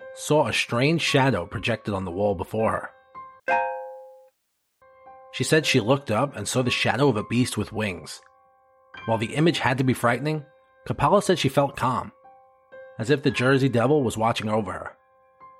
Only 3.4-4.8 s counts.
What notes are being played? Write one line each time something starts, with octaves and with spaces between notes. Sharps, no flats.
C5 F5 G#5 A#5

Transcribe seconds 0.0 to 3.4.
saw a strange shadow projected on the wall before her.